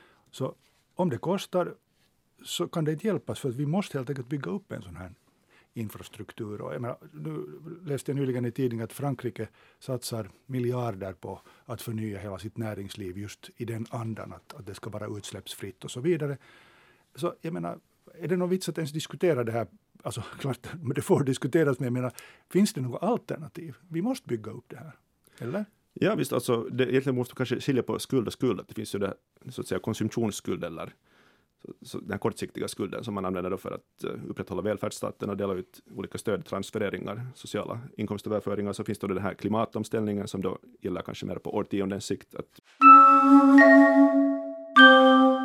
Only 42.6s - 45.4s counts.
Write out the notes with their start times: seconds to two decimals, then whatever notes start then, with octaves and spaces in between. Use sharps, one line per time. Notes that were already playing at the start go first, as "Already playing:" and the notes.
42.81 C#4 E6 E7
43.58 E5 A#6
44.76 C4 D6 G6 G7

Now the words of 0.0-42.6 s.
Så om det kostar så kan det inte hjälpas, för att vi måste helt enkelt bygga upp en sån här infrastruktur. Och jag menar, nu läste jag nyligen i tidningen att Frankrike satsar miljarder på att förnya hela sitt näringsliv just i den andan att, att det ska vara utsläppsfritt och så vidare. Så jag menar, är det någon vits att ens diskutera det här? Alltså klart, det får diskuteras, men jag menar, finns det något alternativ? Vi måste bygga upp det här, eller? Ja visst, alltså, det, egentligen måste man kanske skilja på skuld och skuld. Det finns ju det så att säga konsumtionsskuld eller så, så den kortsiktiga skulden som man använder då för att eh, upprätthålla välfärdsstaten och dela ut olika stödtransfereringar, sociala inkomstöverföringar. Så finns då den här klimatomställningen som då gäller kanske mer på årtiondens sikt, att